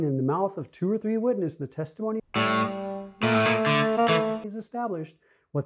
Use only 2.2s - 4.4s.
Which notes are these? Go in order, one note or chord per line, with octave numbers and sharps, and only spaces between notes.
A2 G3
A#2 A3
A2
A#2
D3
A#3
E3 A3